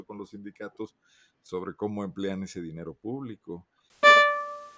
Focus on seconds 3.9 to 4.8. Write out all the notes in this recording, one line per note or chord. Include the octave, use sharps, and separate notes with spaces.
D5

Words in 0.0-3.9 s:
o con los sindicatos, sobre cómo emplean ese dinero público.